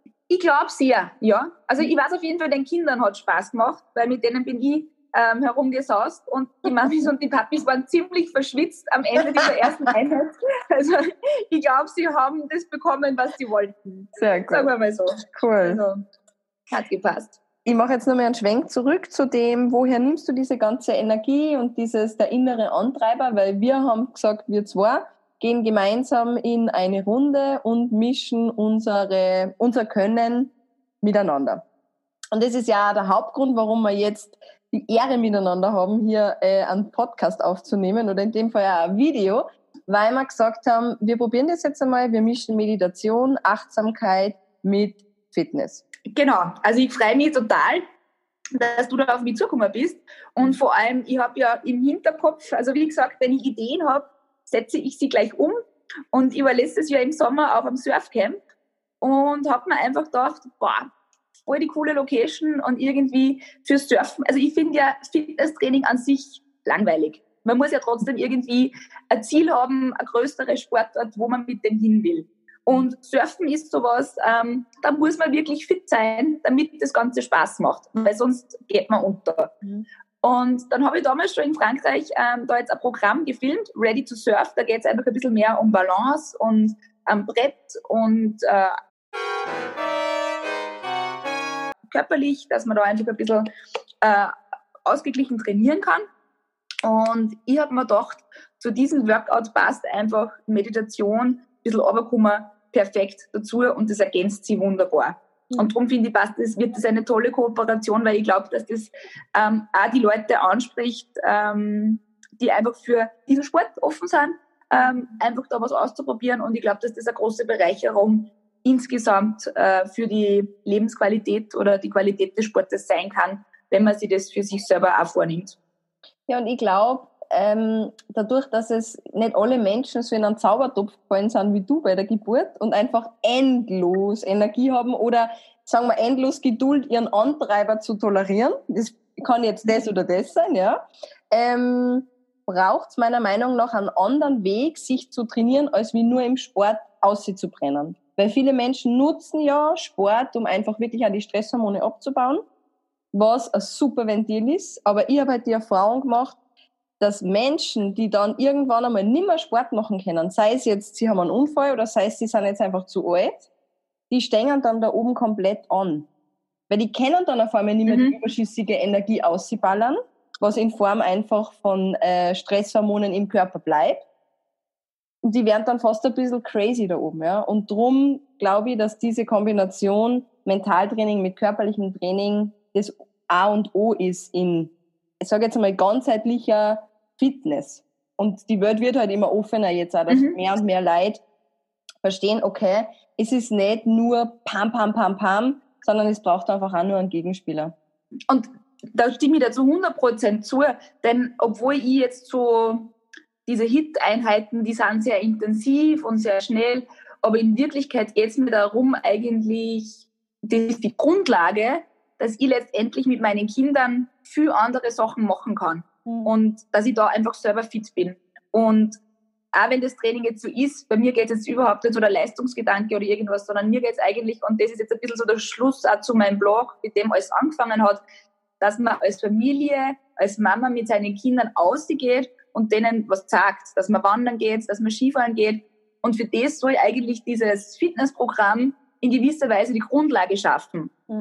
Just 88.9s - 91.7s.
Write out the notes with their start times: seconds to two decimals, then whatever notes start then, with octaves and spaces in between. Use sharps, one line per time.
89.13 F#4 G#4 A#4 B4 G5
89.45 A#2 E3 F#3 A3 B3 C4
89.77 D#4 D5 E5
90.42 G#3 D#4 G4 B4 C5
90.83 C3 F#4 G4 F#5
91.24 D#3 C#4 C#5 G#5